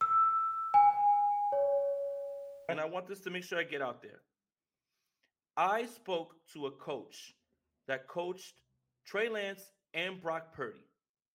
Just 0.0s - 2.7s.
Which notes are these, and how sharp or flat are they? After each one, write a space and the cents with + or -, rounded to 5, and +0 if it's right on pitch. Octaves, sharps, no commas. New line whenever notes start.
E6 +5
G#5 -20
C#5 +20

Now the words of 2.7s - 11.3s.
and I want this to make sure I get out there. I spoke to a coach that coached Trey Lance and Brock Purdy